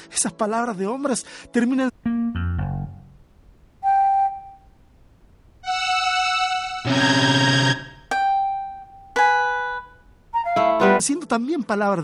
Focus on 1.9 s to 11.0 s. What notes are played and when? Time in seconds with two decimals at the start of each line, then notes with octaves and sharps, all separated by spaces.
2.06 A#3
2.35 F2
2.58 F#1
3.84 G5
5.62 F#5 E6
6.85 C3 C#4 A#5 G6 G#6
8.11 G5
9.16 B4 G#5
10.33 A#5
10.45 F5
10.56 A3 E4
10.80 G3 B3 F4 B4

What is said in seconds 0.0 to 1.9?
esas palabras de hombres terminan